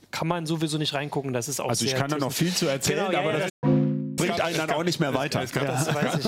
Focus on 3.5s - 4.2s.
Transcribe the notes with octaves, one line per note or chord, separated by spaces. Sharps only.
D3 G#3 C4 F4 C5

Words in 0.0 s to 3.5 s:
kann man sowieso nicht reingucken. Das ist auch Also ich kann da noch viel zu erzählen, genau, aber ja, das